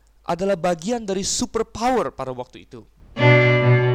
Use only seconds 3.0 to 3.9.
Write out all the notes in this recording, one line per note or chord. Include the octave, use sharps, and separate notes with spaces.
B2 D4
B2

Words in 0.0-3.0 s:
adalah bagian dari superpower pada waktu itu.